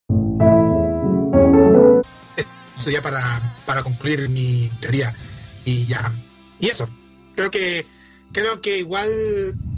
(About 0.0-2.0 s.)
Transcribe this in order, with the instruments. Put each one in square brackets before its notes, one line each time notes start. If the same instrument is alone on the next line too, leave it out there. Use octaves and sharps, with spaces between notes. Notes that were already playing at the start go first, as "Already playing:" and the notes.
[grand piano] A1
A2 E3 A3 E4 E5
E2
C#3 F#3 A3
E2 C#4 C#5
A4
C#3 F#3 A3
B3 B4